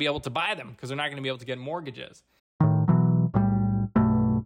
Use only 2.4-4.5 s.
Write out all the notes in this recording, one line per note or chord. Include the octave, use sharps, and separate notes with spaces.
A2 D#3
B2 E3 F#3
B1 A2 G3
B1 G2 B2 A3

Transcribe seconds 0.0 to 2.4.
be able to buy them because they're not going to be able to get mortgages.